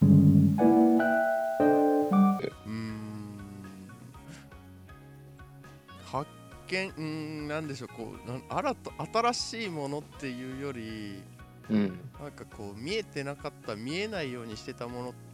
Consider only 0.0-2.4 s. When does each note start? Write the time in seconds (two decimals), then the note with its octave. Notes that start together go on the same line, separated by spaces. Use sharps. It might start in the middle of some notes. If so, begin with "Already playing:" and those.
0.01 G2 D3 D#3 G3 G#3 C#4
0.58 A#3 E4 B4 D5 F#5 G#5
0.99 E5 G5 F#6
1.60 D4 A4 C5 D5 D#5 G5
2.11 G3 F#5 D6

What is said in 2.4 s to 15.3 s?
うーん発見うーんなんでしょうこうなん新た新しいものっていうよりうん。なんかこう見えてなかった見えないようにしてたもの